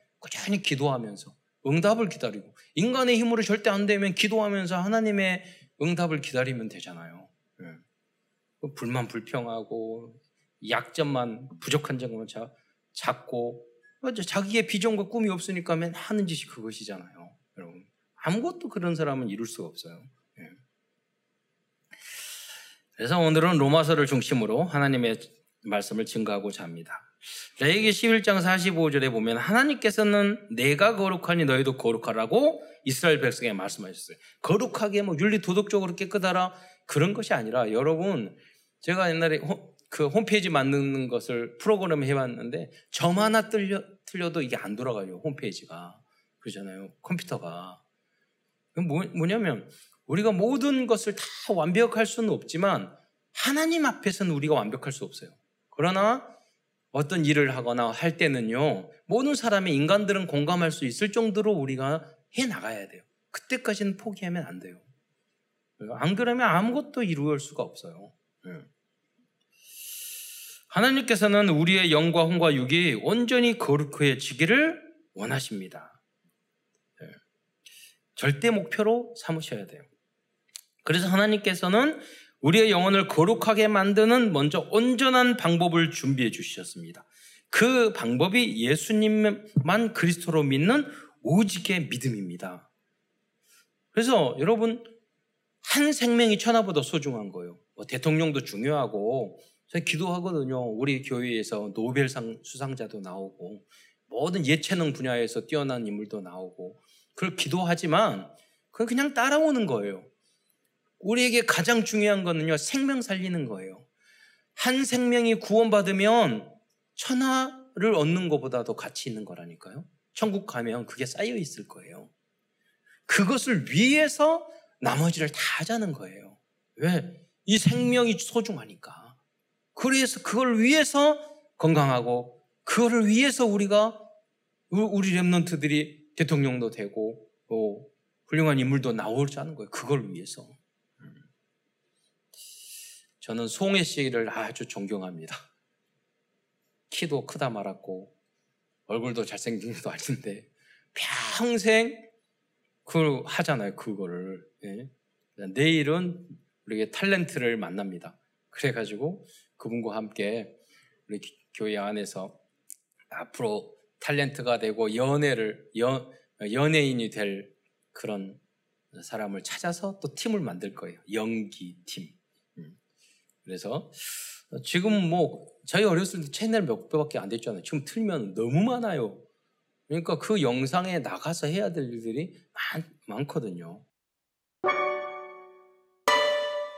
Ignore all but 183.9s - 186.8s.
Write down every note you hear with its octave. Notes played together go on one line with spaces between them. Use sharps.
F#4 D5 C#6
D5 B5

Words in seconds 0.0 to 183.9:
꾸준히 기도하면서 응답을 기다리고 인간의 힘으로 절대 안 되면 기도하면서 하나님의 응답을 기다리면 되잖아요. 예. 그 불만 불평하고 약점만 부족한 점만 찾고 자기의 비전과 꿈이 없으니까 맨 하는 짓이 그것이잖아요. 아무것도 그런 사람은 이룰 수가 없어요. 예. 그래서 오늘은 로마서를 중심으로 하나님의 말씀을 증거하고자 합니다. 레이기 11장 45절에 보면 하나님께서는 내가 거룩하니 너희도 거룩하라고 이스라엘 백성에 말씀하셨어요. 거룩하게 뭐 윤리 도덕적으로 깨끗하라 그런 것이 아니라 여러분 제가 옛날에 그 홈페이지 만드는 것을 프로그램 해봤는데 점 하나 틀려, 틀려도 이게 안 돌아가요 홈페이지가 그러잖아요 컴퓨터가 뭐, 뭐냐면 우리가 모든 것을 다 완벽할 수는 없지만 하나님 앞에서는 우리가 완벽할 수 없어요. 그러나 어떤 일을 하거나 할 때는요, 모든 사람의 인간들은 공감할 수 있을 정도로 우리가 해 나가야 돼요. 그때까지는 포기하면 안 돼요. 안 그러면 아무것도 이루을 수가 없어요. 예. 하나님께서는 우리의 영과 혼과 육이 온전히 거룩해지기를 원하십니다. 예. 절대 목표로 삼으셔야 돼요. 그래서 하나님께서는 우리의 영혼을 거룩하게 만드는 먼저 온전한 방법을 준비해 주셨습니다. 그 방법이 예수님만 그리스도로 믿는 오직의 믿음입니다. 그래서 여러분 한 생명이 천하보다 소중한 거예요. 뭐 대통령도 중요하고 저희 기도하거든요. 우리 교회에서 노벨상 수상자도 나오고 모든 예체능 분야에서 뛰어난 인물도 나오고 그걸 기도하지만 그건 그냥 따라오는 거예요. 우리에게 가장 중요한 거는요, 생명 살리는 거예요. 한 생명이 구원받으면 천하를 얻는 것보다도 가치 있는 거라니까요. 천국 가면 그게 쌓여 있을 거예요. 그것을 위해서 나머지를 다 하자는 거예요. 왜? 이 생명이 소중하니까. 그래서 그걸 위해서 건강하고, 그거를 위해서 우리가, 우리 랩런트들이 대통령도 되고, 또 훌륭한 인물도 나오자는 거예요. 그걸 위해서. 저는 송혜 씨를 아주 존경합니다. 키도 크다 말았고 얼굴도 잘생긴 것도 아닌데 평생 그 하잖아요 그거를 예. 내일은 우리에게 탤런트를 만납니다. 그래가지고 그분과 함께 우리 교회 안에서 앞으로 탤런트가 되고 연애를 연, 연예인이 될 그런 사람을 찾아서 또 팀을 만들 거예요. 연기 팀. 그래서 지금 뭐 저희 어렸을 때 채널 몇 배밖에 안 됐잖아요. 지금 틀면 너무 많아요. 그러니까 그 영상에 나가서 해야 될 일들이 많, 많거든요.